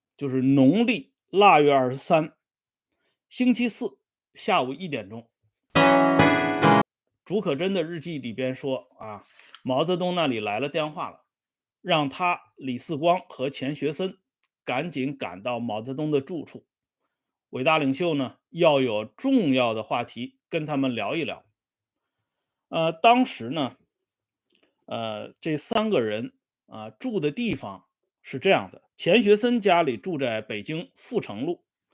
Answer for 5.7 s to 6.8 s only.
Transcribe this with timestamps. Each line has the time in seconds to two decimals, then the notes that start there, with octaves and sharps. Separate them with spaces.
5.75 E3 F#3 C#4 D#5 E5 A#5
6.19 B3 D4 E4 G#4
6.62 A#2 C#3 E3 G#3 A#3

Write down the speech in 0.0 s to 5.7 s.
就是农历腊月二十三，星期四下午一点钟。